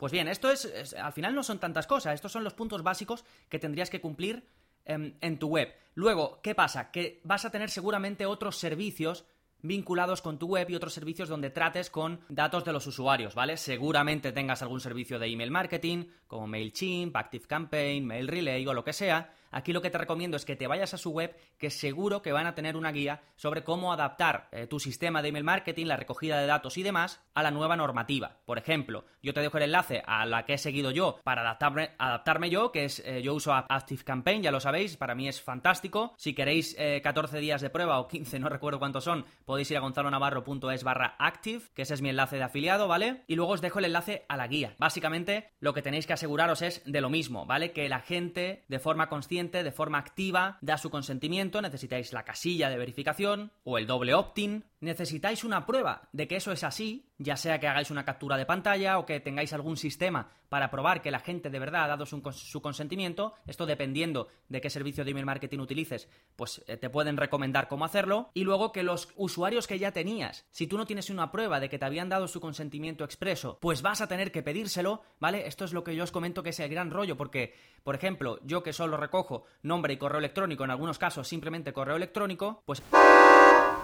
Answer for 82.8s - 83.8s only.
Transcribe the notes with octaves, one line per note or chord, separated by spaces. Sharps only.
D4 D#4 F4 G4 B4 C#5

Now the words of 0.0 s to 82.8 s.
Pues bien, esto es, es al final no son tantas cosas, estos son los puntos básicos que tendrías que cumplir en, en tu web. Luego, ¿qué pasa? Que vas a tener seguramente otros servicios vinculados con tu web y otros servicios donde trates con datos de los usuarios, ¿vale? Seguramente tengas algún servicio de email marketing, como MailChimp, ActiveCampaign, MailRelay o lo que sea. Aquí lo que te recomiendo es que te vayas a su web, que seguro que van a tener una guía sobre cómo adaptar eh, tu sistema de email marketing, la recogida de datos y demás a la nueva normativa. Por ejemplo, yo te dejo el enlace a la que he seguido yo para adaptarme, adaptarme yo, que es eh, yo uso ActiveCampaign, ya lo sabéis, para mí es fantástico. Si queréis 14 eh, días de prueba o 15, no recuerdo cuántos son, podéis ir a gonzalonavarro.es barra active, que ese es mi enlace de afiliado, ¿vale? Y luego os dejo el enlace a la guía. Básicamente, lo que tenéis que aseguraros es de lo mismo, ¿vale? Que la gente, de forma consciente, de forma activa, da su consentimiento, necesitáis la casilla de verificación o el doble opt-in, necesitáis una prueba de que eso es así, ya sea que hagáis una captura de pantalla o que tengáis algún sistema para probar que la gente de verdad ha dado su, consentimiento, esto dependiendo de qué servicio de email marketing utilices, pues eh, te pueden recomendar cómo hacerlo, y luego que los usuarios que ya tenías, si tú no tienes una prueba de que te habían dado su consentimiento expreso, pues vas a tener que pedírselo, ¿vale? Esto es lo que yo os comento que es el gran rollo, porque, por ejemplo, yo que solo recojo nombre y correo electrónico, en algunos casos simplemente correo electrónico, pues